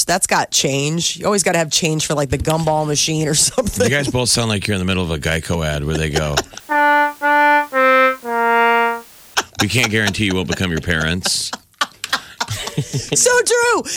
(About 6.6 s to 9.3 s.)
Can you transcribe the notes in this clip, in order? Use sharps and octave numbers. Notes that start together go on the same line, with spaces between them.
D4
D4
C4
A#3